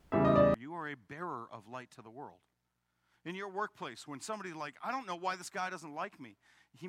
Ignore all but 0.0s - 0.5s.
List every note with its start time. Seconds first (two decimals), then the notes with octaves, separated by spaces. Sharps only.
0.12 E2 C#3 E3 G3 E5
0.25 D#5
0.36 D5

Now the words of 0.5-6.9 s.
you are a bearer of light to the world. In your workplace, when somebody like, I don't know why this guy doesn't like me, he